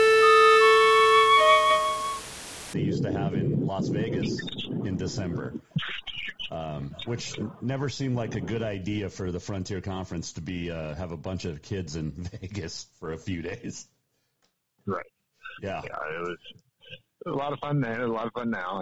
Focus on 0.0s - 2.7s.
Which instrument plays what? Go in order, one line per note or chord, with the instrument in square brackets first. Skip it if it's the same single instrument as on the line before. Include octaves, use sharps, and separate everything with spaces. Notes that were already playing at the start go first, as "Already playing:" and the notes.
Already playing: [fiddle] A4
[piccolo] D#6
C#6
[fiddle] D#5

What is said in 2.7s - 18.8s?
they used to have in Las Vegas in December, um, which never seemed like a good idea for the Frontier Conference to be uh, have a bunch of kids in Vegas for a few days. Right. Yeah. Yeah, it was, it was a lot of fun then. A lot of fun now.